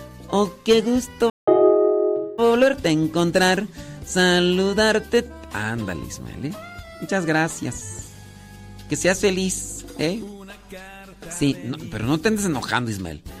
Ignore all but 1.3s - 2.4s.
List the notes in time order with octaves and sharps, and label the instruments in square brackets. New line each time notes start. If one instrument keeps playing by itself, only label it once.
[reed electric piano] E4 F#4 G#4 D#5